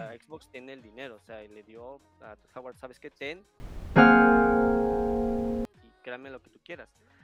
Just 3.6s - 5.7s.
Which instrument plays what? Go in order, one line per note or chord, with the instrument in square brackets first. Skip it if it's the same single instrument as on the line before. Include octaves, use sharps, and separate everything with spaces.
[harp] A#3 C4 G#4 F#5 F6